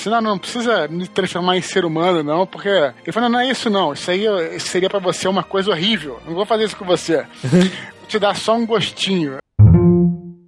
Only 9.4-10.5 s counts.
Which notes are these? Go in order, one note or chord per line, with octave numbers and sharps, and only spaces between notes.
G#2
E2
F3